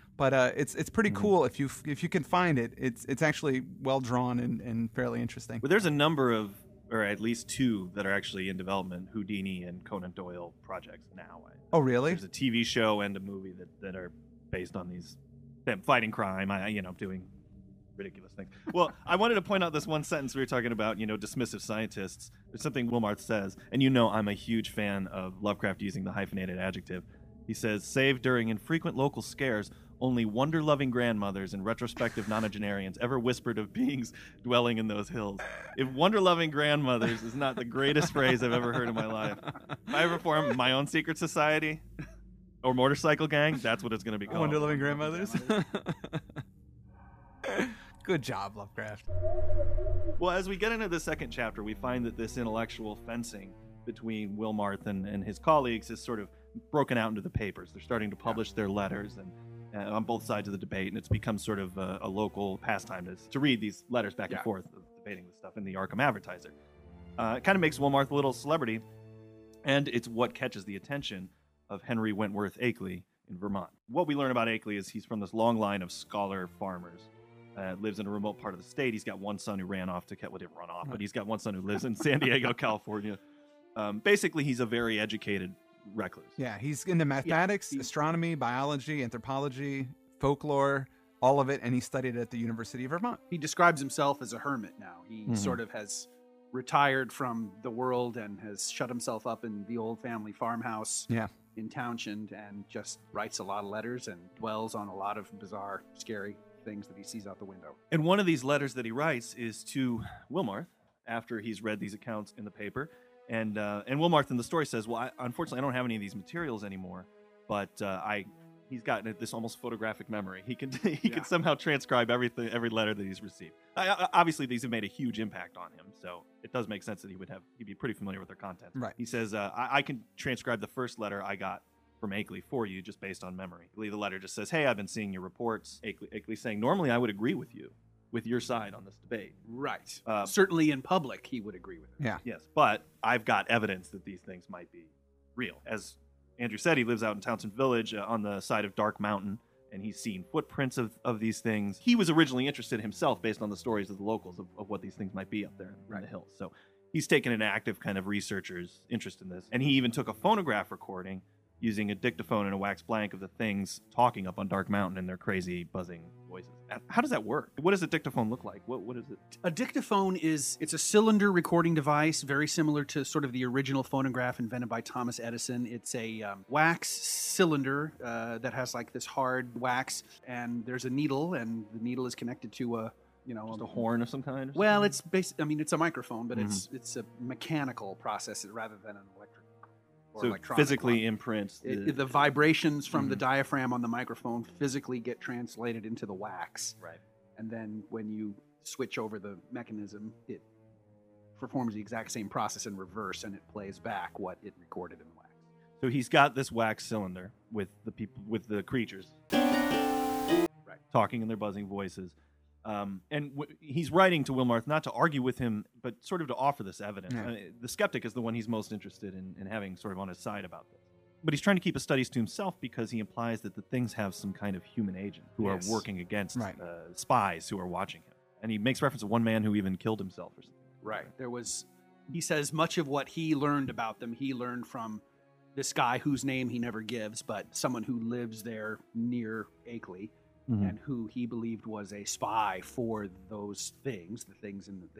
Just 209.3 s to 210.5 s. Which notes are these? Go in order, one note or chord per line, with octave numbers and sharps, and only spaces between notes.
B3 C4 D4 C#5
F5 F#5 A#5
C4 A4
F3 E4 D#5 B5